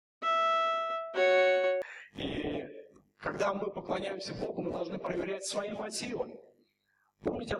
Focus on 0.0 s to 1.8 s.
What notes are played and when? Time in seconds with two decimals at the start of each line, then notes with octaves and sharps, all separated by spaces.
0.23 E5
1.14 F#4 C#5